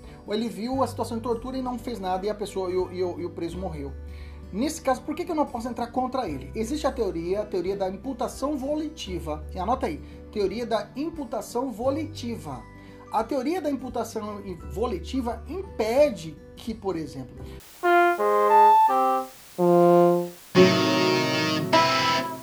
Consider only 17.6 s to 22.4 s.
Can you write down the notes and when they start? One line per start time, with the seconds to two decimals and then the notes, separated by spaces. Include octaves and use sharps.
17.83 F4
18.19 G#3 C5
18.50 A5
18.89 C4 G4
19.59 F3
20.56 A2 C3 D#3 F#3
21.73 C4 E4 B4 E5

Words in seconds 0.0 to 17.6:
Ou ele viu a situação de tortura e não fez nada e a pessoa e o, e o, e o preso morreu? Nesse caso, por que, que eu não posso entrar contra ele? Existe a teoria, a teoria da imputação volitiva. E anota aí, teoria da imputação volitiva. A teoria da imputação volitiva impede que, por exemplo,